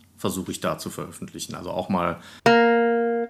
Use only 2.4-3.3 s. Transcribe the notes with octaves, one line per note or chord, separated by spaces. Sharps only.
A#3